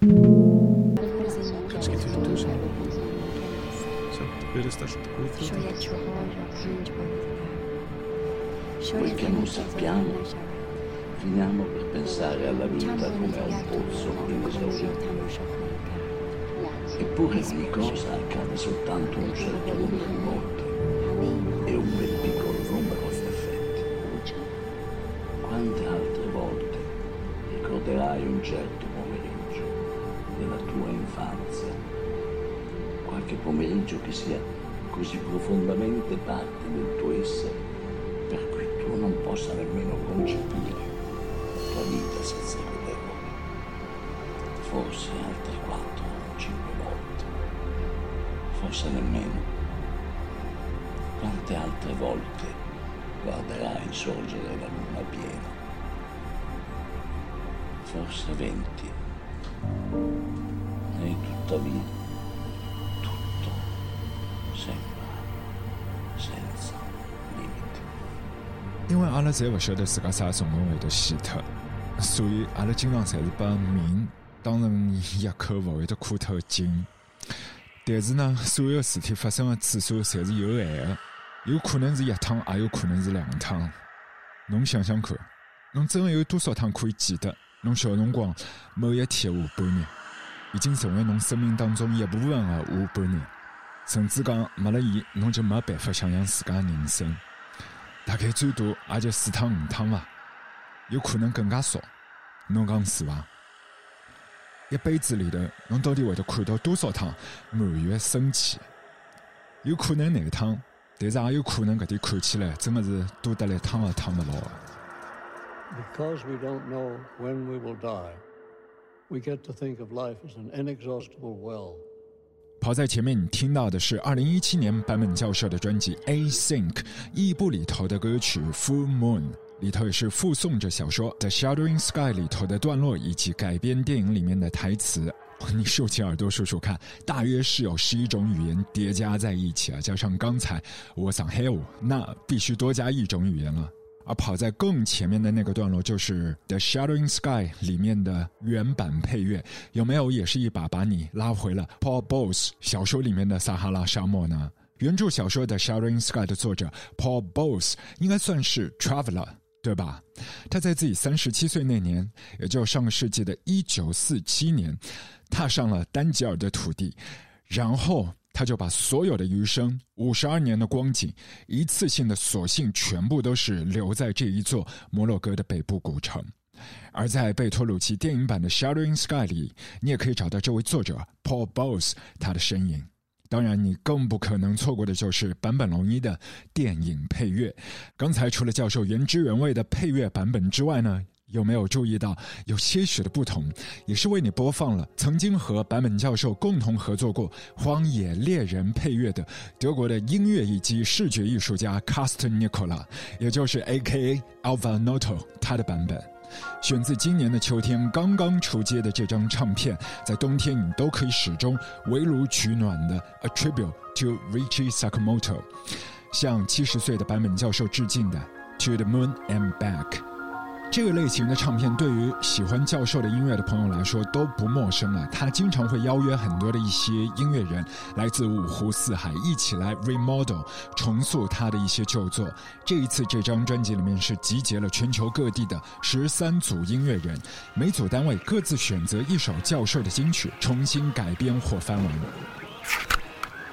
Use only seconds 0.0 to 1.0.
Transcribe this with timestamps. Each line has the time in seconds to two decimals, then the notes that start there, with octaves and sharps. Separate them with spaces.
0.02 G#3
0.09 F3
0.17 B2
0.24 A3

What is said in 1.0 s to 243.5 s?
Kanski 20 sinnum. Samt verðist allt. Quel che non sappiamo, finiamo per pensare alla vita come a un pozzo inesaurito. Eppure ogni cosa accade soltanto un certo numero di volte e un che sia così profondamente parte del tuo essere per cui tu non possa nemmeno concepire la vita senza vederlo. Forse altre quattro o cinque volte, forse nemmeno. Quante altre volte guarderai sorgere la luna piena? Forse venti. E tuttavia 阿拉侪勿晓得自家啥辰光会得死脱，所以阿拉经常侪是把命当成一口勿会得枯脱的井。但是呢，所有事体发生的次数侪是有限的，有可能是一趟，也有可能是两趟。侬想想看，侬真的有多少趟可以记得，侬小辰光某一天的下半日，已经成为侬生命当中一部分的下半日，甚至讲没了伊，侬就没办法想象自家的人生。大概最多也就四趟五趟伐，有可能更加少。侬讲是伐？一辈子里头，侬到底会得看到多少趟满月升起？有可能廿趟，但是也有可能搿点看起来真的是多得来趟也趟勿牢的。Because we don't know when we will die, we get to think of life as an inexhaustible well. 跑在前面，你听到的是二零一七年坂本教授的专辑《Async》异步里头的歌曲《Full Moon》，里头也是附送着小说《The Shuddering Sky》里头的段落，以及改编电影里面的台词。你竖起耳朵数数看，大约是有十一种语言叠加在一起啊，加上刚才 我想 Hell，那必须多加一种语言了。而跑在更前面的那个段落就是《The Shuddering Sky》里面的原版配乐，有没有也是一把把你拉回了 Paul Bowles 小说里面的撒哈拉沙漠呢？原著小说《The Shuddering Sky》的作者 Paul Bowles 应该算是 traveler，对吧？他在自己三十七岁那年，也就上个世纪的一九四七年，踏上了丹吉尔的土地，然后。他就把所有的余生五十二年的光景，一次性的索性全部都是留在这一座摩洛哥的北部古城。而在贝托鲁奇电影版的《Shuddering Sky》里，你也可以找到这位作者 Paul Bowles 他的身影。当然，你更不可能错过的就是坂本龙一的电影配乐。刚才除了教授原汁原味的配乐版本之外呢？有没有注意到有些许的不同？也是为你播放了曾经和坂本教授共同合作过《荒野猎人》配乐的 德国的音乐以及视觉艺术家 Carsten Nicola，也就是 A.K.A. Alva Noto 他的版本。选自今年的秋天刚刚出街的这张唱片，在冬天你都可以始终 围炉取暖的《A Tribute to Richie Sakamoto》，向七十岁的坂本教授致敬的《To the Moon and Back》。这个类型的唱片对于喜欢教授的音乐的朋友来说都不陌生了。他经常会邀约很多的一些音乐人 来自五湖四海，一起来 remodel 重塑他的一些旧作。这一次这张专辑里面是集结了全球各地的十三组音乐人，每组单位各自选择一首教授的金曲，重新改编或翻完。